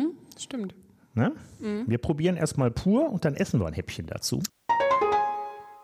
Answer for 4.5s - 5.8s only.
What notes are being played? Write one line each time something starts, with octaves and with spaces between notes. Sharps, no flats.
A#5
C#5
C6
G#4
G#5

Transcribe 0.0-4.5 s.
Stimmt. Ne? Wir probieren erstmal pur und dann essen wir ein Häppchen dazu.